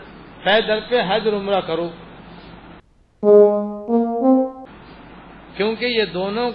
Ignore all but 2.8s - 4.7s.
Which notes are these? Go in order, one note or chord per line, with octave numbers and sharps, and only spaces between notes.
G#3
A#3
C4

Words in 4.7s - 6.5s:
کیونکہ یہ دونوں